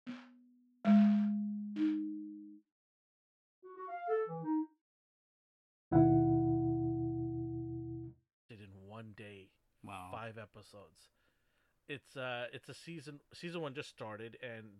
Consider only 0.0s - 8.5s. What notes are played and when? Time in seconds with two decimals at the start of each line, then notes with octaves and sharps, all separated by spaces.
0.07 B3
0.85 G#3
1.76 D#4
3.63 F#4
3.76 F#4
3.88 F5
4.08 A4
4.27 E3
4.43 D#4
5.91 D#2 B2 E4 F#5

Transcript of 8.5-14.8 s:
it in one day. Wow. Five episodes. It's uh it's a season season one just started and